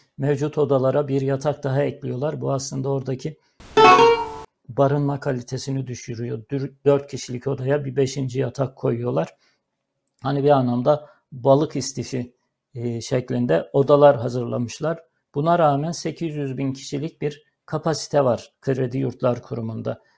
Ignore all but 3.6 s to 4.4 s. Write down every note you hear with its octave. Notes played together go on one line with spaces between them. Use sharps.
A4
F#4
B4
A#4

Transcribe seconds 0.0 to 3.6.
Mevcut odalara bir yatak daha ekliyorlar. Bu aslında oradaki